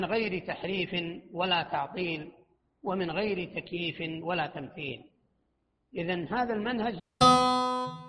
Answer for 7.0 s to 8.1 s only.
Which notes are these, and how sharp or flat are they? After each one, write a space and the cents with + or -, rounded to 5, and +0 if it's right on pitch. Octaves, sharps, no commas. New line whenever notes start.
B3 +35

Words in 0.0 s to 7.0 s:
غير تحريف ولا تعطيل ومن غير تكييف ولا تمثيل. إذا هذا المنهج